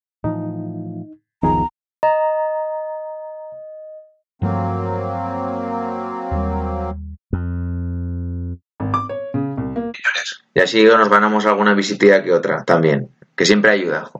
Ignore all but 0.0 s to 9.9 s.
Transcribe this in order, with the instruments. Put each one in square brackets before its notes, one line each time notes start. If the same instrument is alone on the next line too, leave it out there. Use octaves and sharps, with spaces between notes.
[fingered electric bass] A2 E3 F3 [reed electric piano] D#4
[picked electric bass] F#1 D#3 F3 [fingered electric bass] C#2 B3 [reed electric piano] D#4 G#4 [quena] A#5
[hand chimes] D#5 [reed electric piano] A#5
[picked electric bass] G2 F3 A3 [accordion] F#3 A#3 C4
[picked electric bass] D#2 G3
[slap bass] F2
[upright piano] G#1
D6
C#5
C#3
C2
A#3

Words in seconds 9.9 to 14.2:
Y así nos ganamos alguna visitilla que otra también, que siempre ayuda.